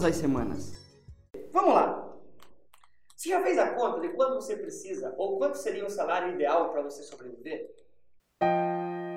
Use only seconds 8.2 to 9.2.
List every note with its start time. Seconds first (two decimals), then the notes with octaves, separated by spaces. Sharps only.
8.41 F3 D#5 G5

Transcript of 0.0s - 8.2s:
as semanas. Vamos lá! Você já fez a conta de quanto você precisa ou quanto seria o salário ideal para você sobreviver?